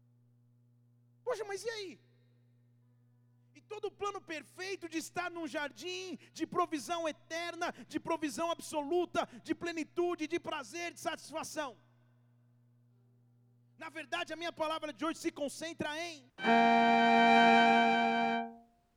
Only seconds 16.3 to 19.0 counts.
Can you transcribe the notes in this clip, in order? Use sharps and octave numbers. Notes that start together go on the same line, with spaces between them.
A#3 G5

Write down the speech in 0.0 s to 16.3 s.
Poxa, mas e aí? E todo o plano perfeito de estar num jardim de provisão eterna, de provisão absoluta, de plenitude, de prazer, de satisfação. Na verdade, a minha palavra de hoje se concentra em